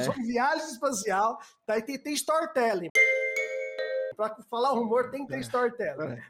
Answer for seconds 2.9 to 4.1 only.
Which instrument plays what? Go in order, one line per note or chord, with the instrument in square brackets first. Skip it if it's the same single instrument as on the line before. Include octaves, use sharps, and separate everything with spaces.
[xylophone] A4 C5 D#5 C7
A4 C5 D#5 C#7
A4 C5 D#5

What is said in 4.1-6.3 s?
Para falar rumor, tem que ter é. storytelling.